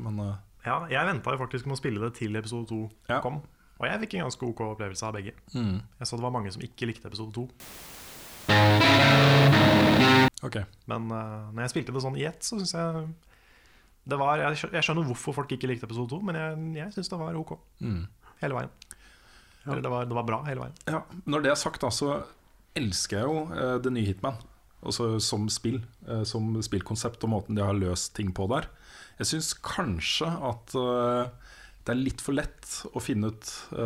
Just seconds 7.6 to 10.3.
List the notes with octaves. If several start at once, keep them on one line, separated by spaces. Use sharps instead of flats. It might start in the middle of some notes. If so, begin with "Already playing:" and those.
G#2
C#3 E4
C#3 A3
D2 G#2
C3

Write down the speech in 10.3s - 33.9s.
Okay. Men uh, når jeg spilte det sånn i ett, så syns jeg det var, jeg, skjønner hvorfor folk ikke likte episode 2, men jeg, jeg syns det var ok Mm. hele veien. Eller det var, det var bra hele veien. Ja, Når det er sagt, da, så elsker jeg jo uh, det nye Hitman. Altså som spill, uh, som spillkonsept og måten de har løst ting på der. Jeg syns kanskje at det er litt for lett å finne, ut,